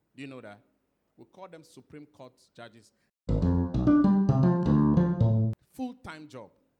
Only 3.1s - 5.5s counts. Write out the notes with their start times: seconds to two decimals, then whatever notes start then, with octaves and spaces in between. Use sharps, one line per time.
3.29 G#1
3.42 F2
3.74 B1
3.87 D4
4.04 G3
4.29 C3
4.43 F3
4.66 D2
4.97 F3
5.20 A2